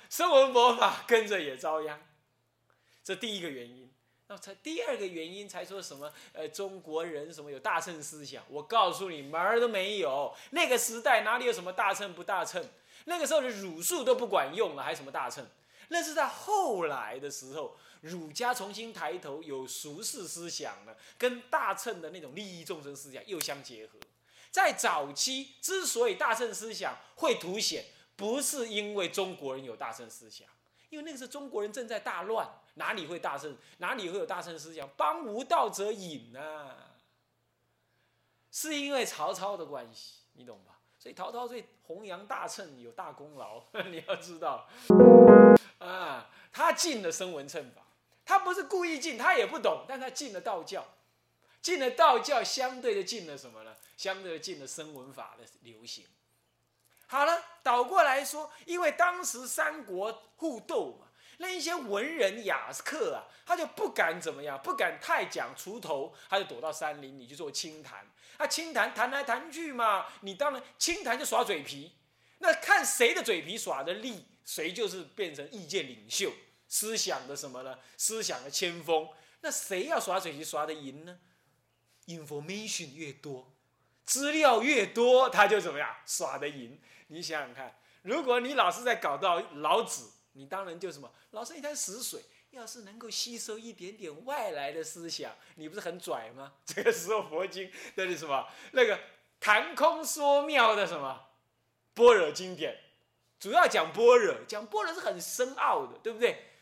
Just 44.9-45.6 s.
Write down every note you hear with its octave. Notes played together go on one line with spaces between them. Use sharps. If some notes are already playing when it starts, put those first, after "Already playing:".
Already playing: F#3 G#3
B3
A#3
G#3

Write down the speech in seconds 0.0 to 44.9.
声闻佛法跟着也遭殃。这第一个原因。那才第二个原因才说什么？呃，中国人什么有大乘思想？我告诉你，门儿都没有。那个时代哪里有什么大乘不大乘？那个时候的儒术都不管用了，还什么大乘？那是在后来的时候，儒家重新抬头，有俗世思想了，跟大乘的那种利益众生思想又相结合。在早期，之所以大乘思想会凸显，不是因为中国人有大乘思想，因为那个时候中国人正在大乱，哪里会大乘？哪里会有大乘思想？帮无道者隐啊！是因为曹操的关系，你懂吧？所以曹操对弘扬大乘有大功劳， 你要知道